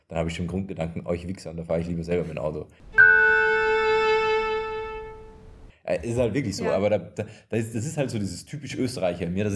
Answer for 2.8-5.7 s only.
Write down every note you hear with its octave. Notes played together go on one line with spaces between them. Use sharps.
A4 F#6 G6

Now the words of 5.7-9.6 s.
Äh, ist halt wirklich so, ja. aber da, da, das, ist, das ist halt so dieses typisch Österreicher in mir, dass